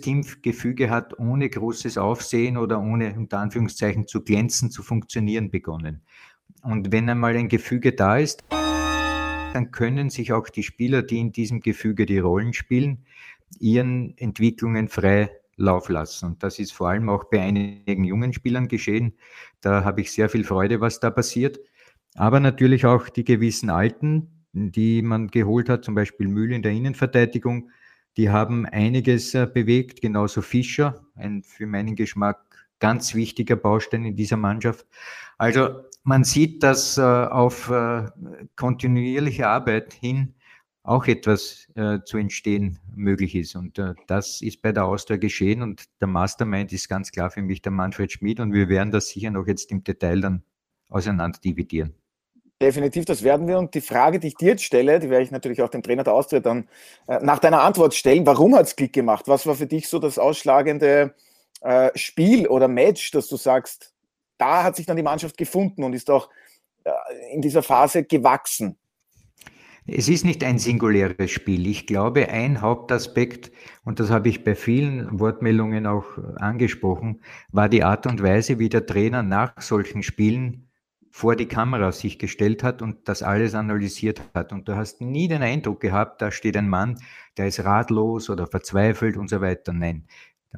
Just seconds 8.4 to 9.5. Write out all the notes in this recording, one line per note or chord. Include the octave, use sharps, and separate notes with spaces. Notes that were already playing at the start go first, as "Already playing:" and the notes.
D2 C#4 D#4 A5 D#6